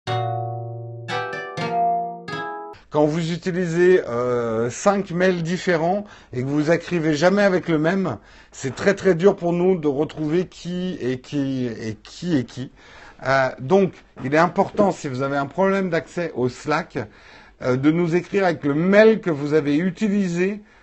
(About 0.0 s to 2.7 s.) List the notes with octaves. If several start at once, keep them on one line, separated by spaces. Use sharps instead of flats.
A#2 F#4
G4 B4 E5 F#5 G#5 A5
D5
F3 A#3
E4 G#4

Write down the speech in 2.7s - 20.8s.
quand vous utilisez euh, cinq mails différents et que vous écrivez jamais avec le même. C'est très très dur pour nous de retrouver qui est qui et qui est qui. Euh, donc, il est important si vous avez un problème d'accès au Slack de nous écrire avec le mail que vous avez utilisé